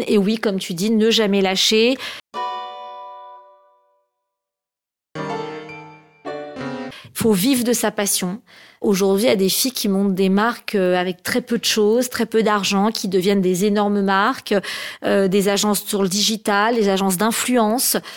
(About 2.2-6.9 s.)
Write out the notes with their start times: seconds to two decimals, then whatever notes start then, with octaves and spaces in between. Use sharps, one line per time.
2.34 F#4 B4 D5
5.15 D#3 G3 C#4
5.29 A4 F5
5.69 D7
6.25 D3 F#4 D5
6.56 C#3 B3 C4